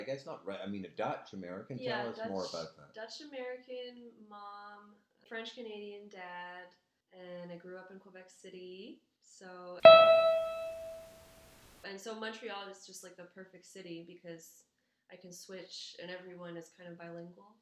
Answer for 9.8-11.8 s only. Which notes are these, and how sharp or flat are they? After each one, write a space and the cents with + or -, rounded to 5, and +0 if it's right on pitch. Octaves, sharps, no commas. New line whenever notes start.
E5 -10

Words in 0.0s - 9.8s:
I guess not right. I mean, a Dutch American. Yeah, tell us Dutch, more about that. Dutch American mom, French Canadian dad, and I grew up in Quebec City. So